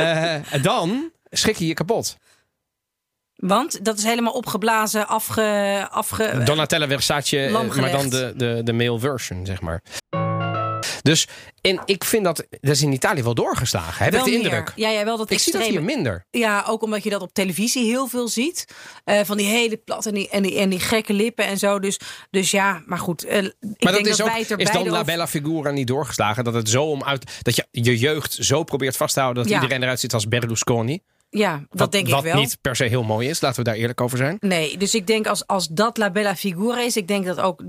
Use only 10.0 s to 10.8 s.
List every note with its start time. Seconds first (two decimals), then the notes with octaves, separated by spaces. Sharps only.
10.13 A2 E3 C#5
10.40 F5
10.54 E5